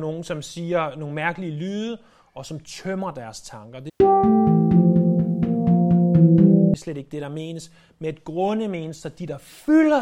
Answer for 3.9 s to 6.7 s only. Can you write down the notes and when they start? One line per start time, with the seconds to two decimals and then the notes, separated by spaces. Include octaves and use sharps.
4.00 G4
4.23 A3
4.47 E3
4.71 F3
4.96 A#3
5.19 F3
5.43 A#3
5.67 F3
5.91 F3
6.15 E3
6.38 G3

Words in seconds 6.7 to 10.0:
er slet ikke det, der menes. Med et grunde menes der de, der fylder